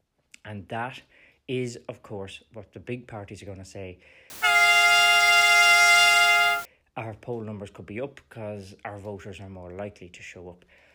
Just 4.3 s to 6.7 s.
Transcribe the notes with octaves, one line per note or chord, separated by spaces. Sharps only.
G#4 F5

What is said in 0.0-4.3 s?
And that is, of course, what the big parties are going to say.